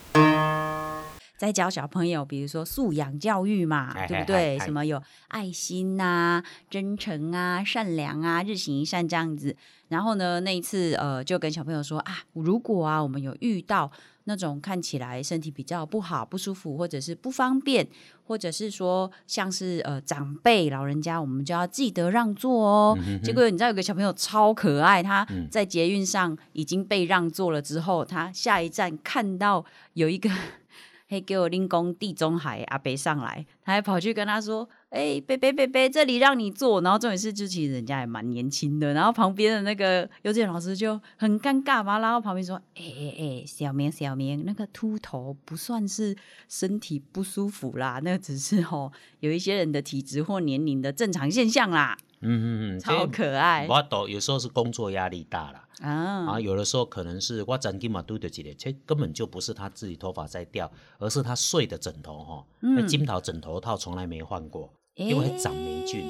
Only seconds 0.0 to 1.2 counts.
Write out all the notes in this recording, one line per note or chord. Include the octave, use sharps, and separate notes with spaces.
D#3